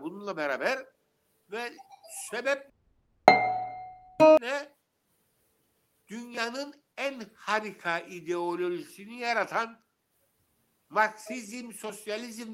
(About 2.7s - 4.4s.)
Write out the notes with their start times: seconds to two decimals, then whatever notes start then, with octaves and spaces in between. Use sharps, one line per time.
3.28 F#5
4.20 D#4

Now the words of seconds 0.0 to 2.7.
bununla beraber. Ve sebep